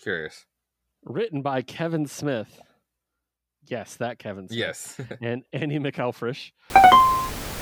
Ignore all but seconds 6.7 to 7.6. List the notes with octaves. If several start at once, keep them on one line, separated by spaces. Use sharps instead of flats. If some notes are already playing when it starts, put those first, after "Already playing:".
G5
F#5
C6